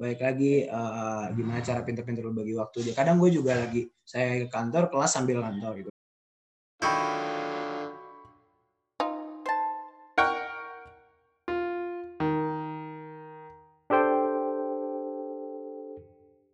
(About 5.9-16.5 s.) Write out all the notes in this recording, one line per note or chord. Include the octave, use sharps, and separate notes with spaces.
D3 D#3 F#3 E4 F4 B5 C#6 G6
D#4 F4
C5 A5
A#4 F#5 G5 C#6
F4
D#3
D4 G4 A4 C5 G5